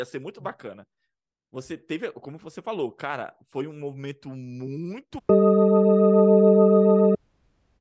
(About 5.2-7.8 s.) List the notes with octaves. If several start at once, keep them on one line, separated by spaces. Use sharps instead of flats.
G3 A4 D#5